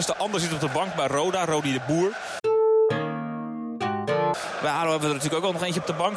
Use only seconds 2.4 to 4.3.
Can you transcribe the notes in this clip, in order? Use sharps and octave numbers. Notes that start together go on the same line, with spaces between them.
A4
D#3 A#3 C#4
G#2 F#4 G4
D3 F3 A#4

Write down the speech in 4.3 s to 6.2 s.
Bij ADO hebben we er natuurlijk ook al nog eentje op de bank.